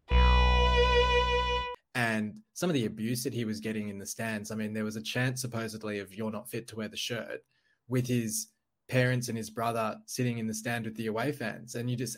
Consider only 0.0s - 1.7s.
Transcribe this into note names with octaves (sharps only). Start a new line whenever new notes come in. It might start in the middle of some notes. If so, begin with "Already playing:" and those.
B1 B4